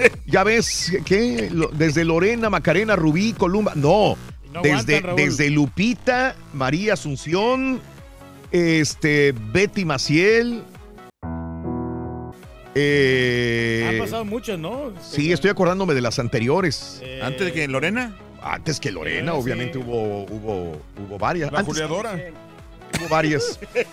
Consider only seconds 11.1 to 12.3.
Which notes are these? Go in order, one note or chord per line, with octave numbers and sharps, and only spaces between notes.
E2
B2 F#3 B3 E4
E2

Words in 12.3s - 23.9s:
Eh, Han pasado muchas, ¿no? Sí, estoy acordándome de las anteriores. Eh, ¿Antes de que Lorena? Antes que Lorena, Sí. obviamente hubo, hubo, hubo varias. La Antes- Juliadora. Hubo varias.